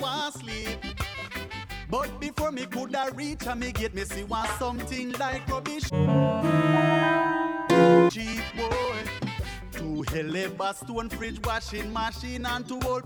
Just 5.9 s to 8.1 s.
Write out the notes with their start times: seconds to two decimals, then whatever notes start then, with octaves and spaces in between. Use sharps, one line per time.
5.91 F#2 D3 F#3 A#4
6.07 A3 C#4 C5
6.42 D#3 D#4 E4
6.74 F#5 A#5
7.01 G5 B5 G6
7.70 E3 F3 C#4 F4 G#4 B4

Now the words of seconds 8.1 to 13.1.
sheep boy. Two hell stone fridge washing machine and two old